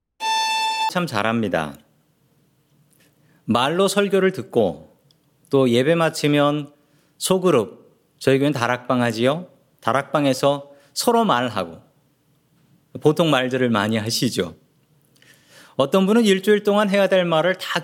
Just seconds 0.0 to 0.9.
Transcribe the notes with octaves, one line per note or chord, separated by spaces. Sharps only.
A5